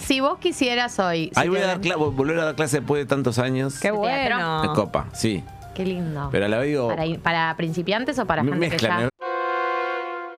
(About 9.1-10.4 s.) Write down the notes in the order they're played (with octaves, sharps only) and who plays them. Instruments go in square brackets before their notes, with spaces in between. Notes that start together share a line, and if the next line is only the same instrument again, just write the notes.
[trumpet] F4 [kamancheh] F#4 B4 [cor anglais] C5